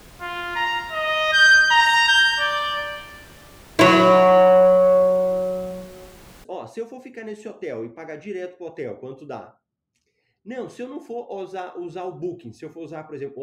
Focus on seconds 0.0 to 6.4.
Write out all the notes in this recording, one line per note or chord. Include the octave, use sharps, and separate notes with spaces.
F4
A#5
D#5
G6
A#5
G6
D5
F#3 E4